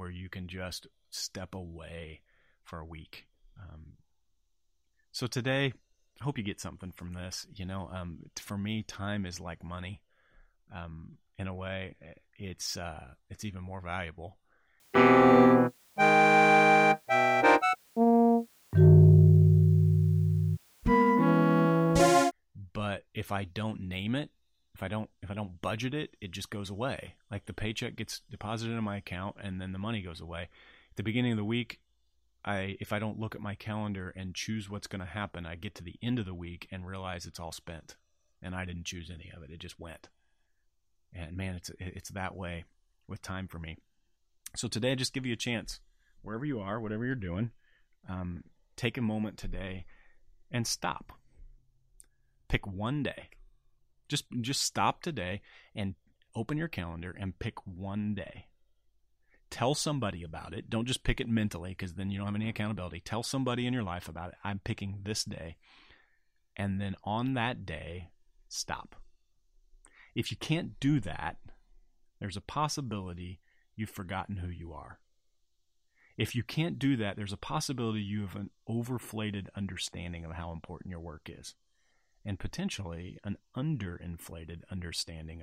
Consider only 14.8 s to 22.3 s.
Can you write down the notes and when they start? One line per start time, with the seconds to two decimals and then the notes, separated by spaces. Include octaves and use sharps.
14.95 B2 E3 B3 C4 G4
15.99 D#3 G#3 G5
17.10 B2 E5 G5
17.43 D4 D#4 F4 A#4 C5 G5
17.62 F#5 E6
17.97 A#3
18.73 G2 D#3 F#4
20.86 G#3 A#3 B3 B5
21.19 E3 C#4
21.95 C#3 C#4 F4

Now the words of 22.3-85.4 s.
But if I don't name it, if I don't if I don't budget it, it just goes away. Like the paycheck gets deposited in my account and then the money goes away. At the beginning of the week, I if I don't look at my calendar and choose what's going to happen, I get to the end of the week and realize it's all spent, and I didn't choose any of it. It just went. And man, it's it's that way with time for me. So today, I just give you a chance, wherever you are, whatever you're doing. Um, take a moment today and stop. Pick one day. Just just stop today and open your calendar and pick one day. Tell somebody about it. Don't just pick it mentally because then you don't have any accountability. Tell somebody in your life about it. I'm picking this day. And then on that day, stop. If you can't do that, there's a possibility you've forgotten who you are. If you can't do that, there's a possibility you have an overflated understanding of how important your work is, and potentially an underinflated understanding